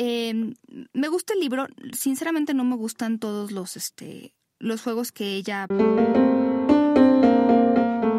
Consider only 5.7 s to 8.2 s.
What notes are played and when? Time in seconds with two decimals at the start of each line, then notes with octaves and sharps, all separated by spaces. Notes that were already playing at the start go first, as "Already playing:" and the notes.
Already playing: G3
5.79 A3
5.98 A#3
6.15 C4
6.69 D4
6.96 C4
7.23 A#3
7.49 A#3
7.76 A#3
8.02 A3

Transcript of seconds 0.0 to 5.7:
eh, me gusta el libro, sinceramente no me gustan todos los este los juegos que ella